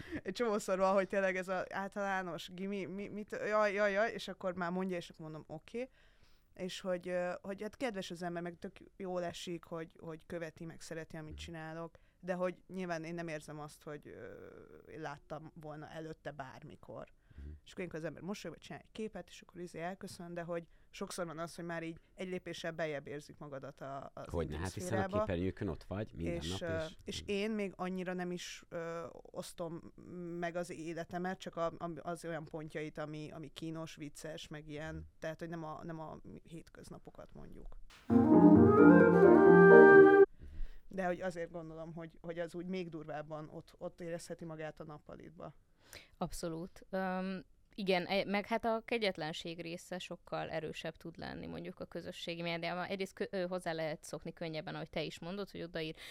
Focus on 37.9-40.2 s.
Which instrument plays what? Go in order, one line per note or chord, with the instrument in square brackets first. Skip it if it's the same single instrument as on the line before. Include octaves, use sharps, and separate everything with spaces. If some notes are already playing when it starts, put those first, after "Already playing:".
[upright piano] A#2 [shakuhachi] C4
[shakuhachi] D#4
[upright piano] F3 G#3 D4
[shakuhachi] D#4
[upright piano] A#2 [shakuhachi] G4
[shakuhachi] G#4
[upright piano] F3 G#3 D4 [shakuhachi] A#4
[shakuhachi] C5
[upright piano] F3 [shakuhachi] A#4
[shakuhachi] G4
[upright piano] A#3 D#4 A#4 D5 [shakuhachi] F4
[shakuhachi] G4
[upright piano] F3
A#3 D#4 A#4 D5
D#3